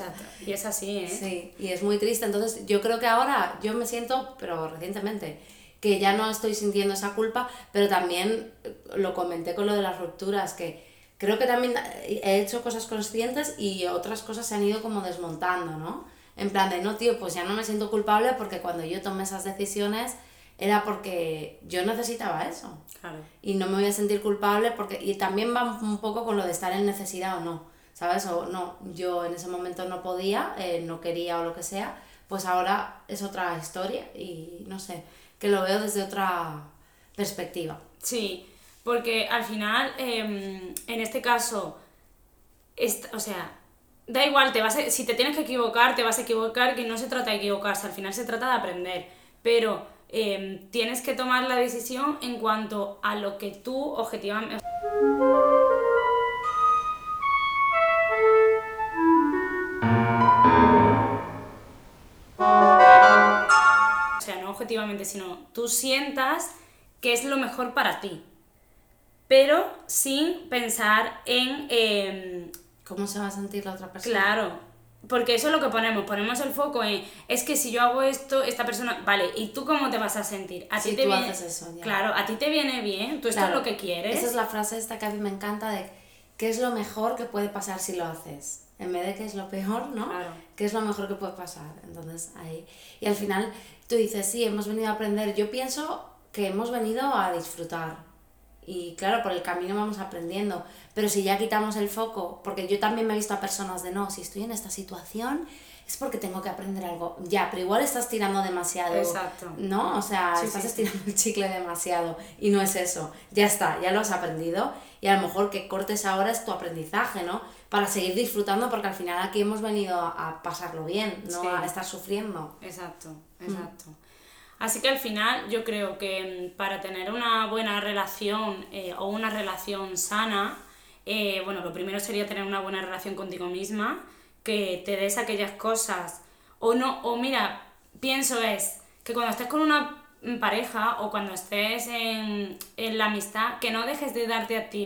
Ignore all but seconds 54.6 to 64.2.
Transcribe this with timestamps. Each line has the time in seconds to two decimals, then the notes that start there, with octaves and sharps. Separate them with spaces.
54.64 F5
54.83 G#4
55.01 C#4
55.20 C5
55.33 D5
55.51 C5
55.70 A#4
55.82 A#4
55.96 B5
56.44 D#6
57.21 C#6
57.72 E5
58.10 A4
58.78 A5
58.94 E4
59.15 D4
59.33 F#4
59.82 A#2
60.21 B5
60.44 E2
60.62 G#3
60.76 A1
62.39 G#3 F#4
62.60 F#4 D5
62.79 C5 F#5 B5
63.02 G#3 D6 F6 F#6
63.49 A5 C#6 D#6 F6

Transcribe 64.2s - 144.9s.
sea, no objetivamente, sino tú sientas que es lo mejor para ti, pero sin pensar en... em, cómo se va a sentir la otra persona Claro, porque eso es lo que ponemos, ponemos el foco en, es que si yo hago esto, esta persona, vale, ¿y tú cómo te vas a sentir? A Si ti te tú viene, haces eso, ya. Claro, a ti te viene bien, tú esto Claro, es lo que quieres. esa es la frase esta que a mí me encanta de qué es lo mejor que puede pasar si lo haces. En vez de qué es lo peor, ¿no? Claro. ¿Qué es lo mejor que puede pasar? Entonces, ahí. Y al final, tú dices, sí, hemos venido a aprender. Yo pienso que hemos venido a disfrutar. Y claro, por el camino vamos aprendiendo. Pero si ya quitamos el foco, porque yo también me he visto a personas de no, si estoy en esta situación es porque tengo que aprender algo. Ya, pero igual estás tirando demasiado. Exacto. ¿No? O sea, Sí, estás sí, estirando el chicle demasiado. Y no es eso. Ya está, ya lo has aprendido. Y a lo mejor que cortes ahora es tu aprendizaje, ¿no? Para seguir disfrutando, porque al final aquí hemos venido a pasarlo bien, no Sí. a estar sufriendo. Exacto, exacto. Así que al final yo creo que mm, para tener una buena relación eh, o una relación sana, eh, bueno, lo primero sería tener una buena relación contigo misma, que te des aquellas cosas, o no, o mira, pienso es que cuando estés con una pareja o cuando estés en, en la amistad, que no dejes de darte a ti